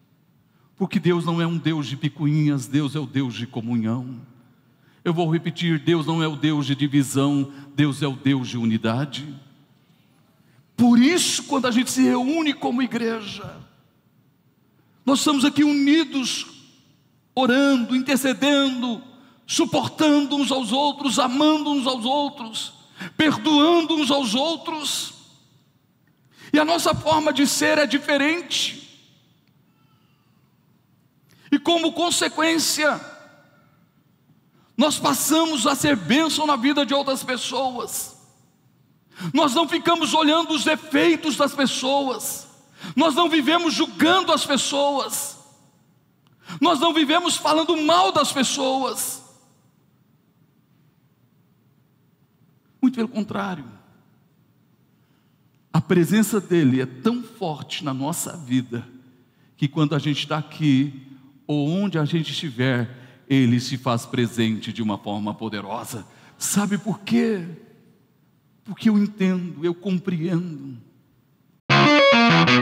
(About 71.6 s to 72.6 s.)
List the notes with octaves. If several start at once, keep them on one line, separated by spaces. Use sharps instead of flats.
C#2
D4
C#5
A#3
E2
B2